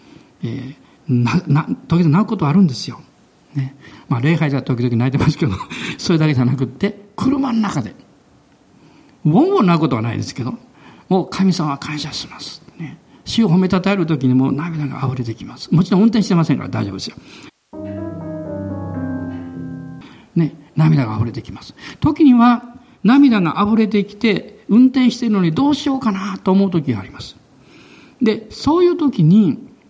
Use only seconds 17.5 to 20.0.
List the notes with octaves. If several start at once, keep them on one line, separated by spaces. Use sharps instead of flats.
G2 D#4
E4
E3
D#4
G2 D4
C#4
E3
C4
F2
C3 E3